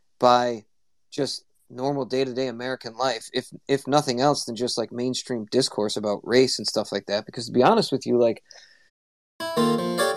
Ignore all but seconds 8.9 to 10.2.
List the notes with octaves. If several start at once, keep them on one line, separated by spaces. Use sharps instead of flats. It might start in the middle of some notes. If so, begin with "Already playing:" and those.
E4
D#3 A#3 F4 A4
F3
G4 A4 C#5 D5 F5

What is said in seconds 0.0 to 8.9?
by just normal day-to-day American life if if nothing else than just like mainstream discourse about race and stuff like that because to be honest with you like